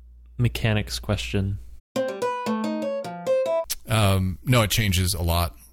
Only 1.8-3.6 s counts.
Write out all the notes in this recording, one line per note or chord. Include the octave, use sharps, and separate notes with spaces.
C4
G3
B4
A3
D#4
C#5
F3
C5
E4